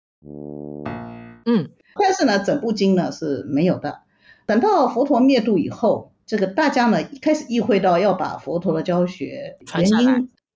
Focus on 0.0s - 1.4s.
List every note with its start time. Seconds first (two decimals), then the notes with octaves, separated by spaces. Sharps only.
0.25 D2
0.86 A#1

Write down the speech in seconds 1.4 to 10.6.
嗯。但是呢，整部经呢是没有的。等到佛陀灭度以后，这个大家呢一开始意会到要把佛陀的教学原因